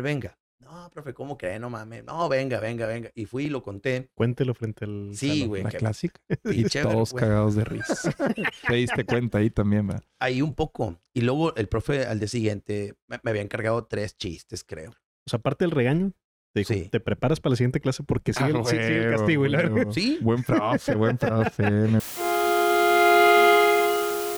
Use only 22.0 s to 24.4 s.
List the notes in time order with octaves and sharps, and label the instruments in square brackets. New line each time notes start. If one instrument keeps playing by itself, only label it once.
[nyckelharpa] F4 G#4